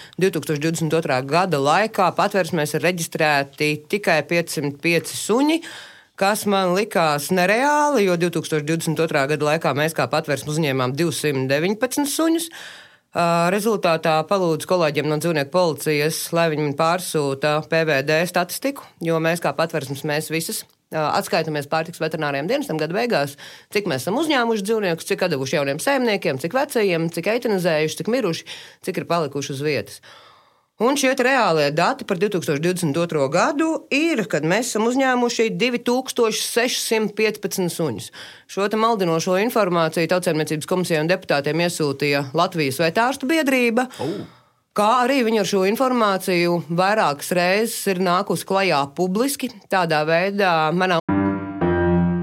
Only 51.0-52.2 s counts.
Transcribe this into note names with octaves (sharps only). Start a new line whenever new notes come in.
G2 G3
F2 F3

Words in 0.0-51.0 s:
2022. gada laikā patvērsmēs ir reģistrēti tikai 505 suņi, kas man likās nereāli, jo 2022. gada laikā mēs kā patvērsmu uzņēmām 219 suņus. Rezultātā palūdzu kolēģiem no dzīvnieku policijas, lai viņi pārsūta PVD statistiku, jo mēs kā patversmes mēs visas atskaitāmies pārtiks veterināriem dienestam gada beigās, cik mēs esam uzņēmuši dzīvniekus, cik devuši jauniem saimniekiem, cik vecajiem, cik eitanizējuši, cik miruši, cik ir palikuši uz vietas. Un šie reālie dati par 2022. gadu ir, kad mēs esam uzņēmuši 2615 suņus. Šo maldinošo informāciju Tautsēmniecības komisijai un deputātiem iesūtīja Latvijas Vetārstu biedrība. Oh. Kā arī viņi ar šo informāciju vairākas reizes ir nākusi klajā publiski, tādā veidā manā